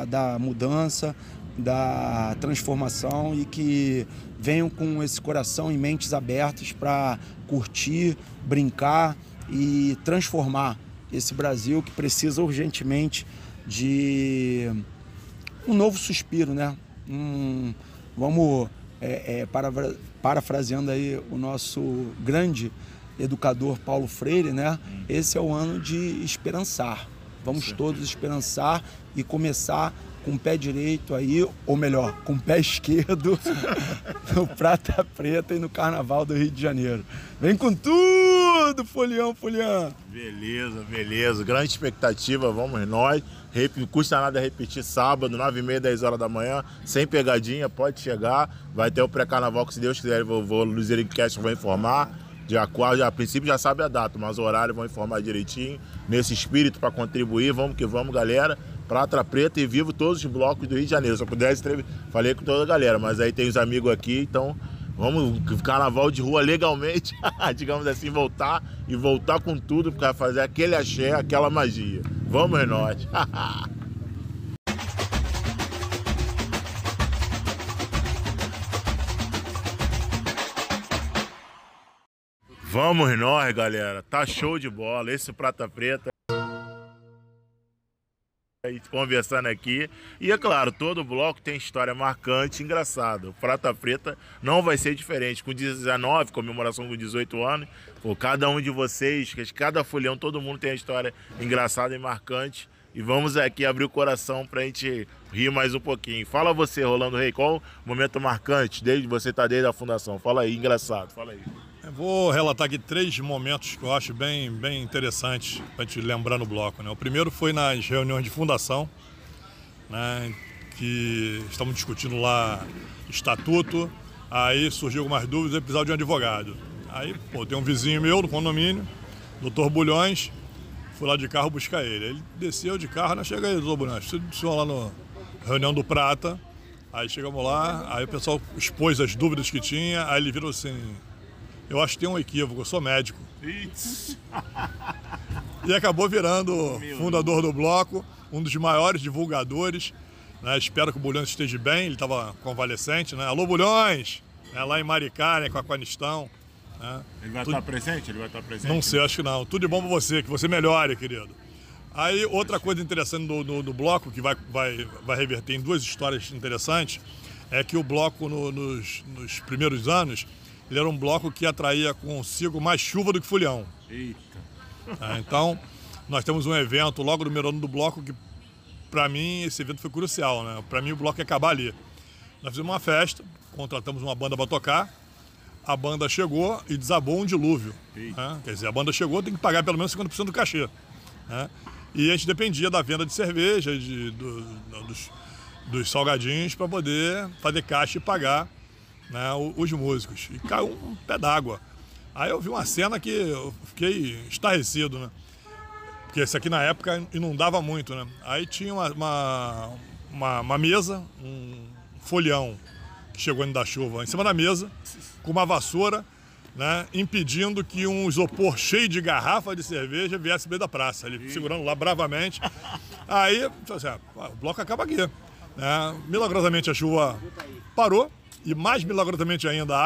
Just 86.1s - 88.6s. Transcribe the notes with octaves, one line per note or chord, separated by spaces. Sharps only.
A#2 A#4 E5 F6